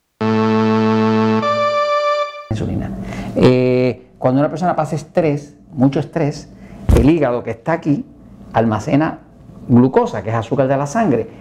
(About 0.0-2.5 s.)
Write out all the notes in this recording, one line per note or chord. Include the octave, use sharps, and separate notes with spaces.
A2
D5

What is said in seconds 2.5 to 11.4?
insulina. Eh, cuando una persona pasa estrés, mucho estrés, el hígado que está aquí almacena glucosa, que es azúcar de la sangre.